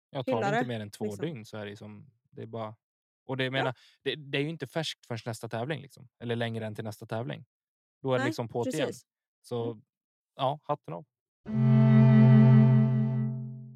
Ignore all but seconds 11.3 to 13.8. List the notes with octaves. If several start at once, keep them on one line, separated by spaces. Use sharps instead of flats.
C3 A3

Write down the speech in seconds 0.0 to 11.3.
Jag tar det inte det, mer än två liksom. dygn så är det som det är bara. Och det menar, det, det är ju inte färskt förrän nästa tävling liksom eller längre än till nästa tävling. Då är det Nej, liksom på igen. Så Mm. ja, hatten av.